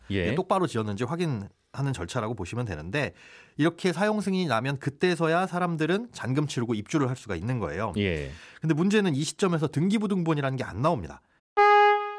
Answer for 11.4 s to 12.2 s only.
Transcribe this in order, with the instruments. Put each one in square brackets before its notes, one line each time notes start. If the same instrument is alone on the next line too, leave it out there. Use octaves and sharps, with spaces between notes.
[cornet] G#4